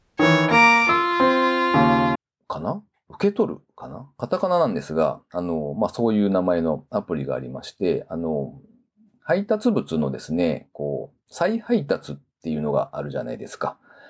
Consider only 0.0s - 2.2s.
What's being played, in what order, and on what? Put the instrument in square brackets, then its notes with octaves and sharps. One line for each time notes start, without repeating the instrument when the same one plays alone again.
[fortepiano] D#3 E3 [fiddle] C#5
[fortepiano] A#3 [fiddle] A#5 D6
[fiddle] F4 [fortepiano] E6
[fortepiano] C4
D#2 C#3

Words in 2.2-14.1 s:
かな？受け取る？かな？カタカナなんですが、あの、まあ、そういう名前のアプリがありまして、あの、配達物のですね、こう、再配達っていうのがあるじゃないですか。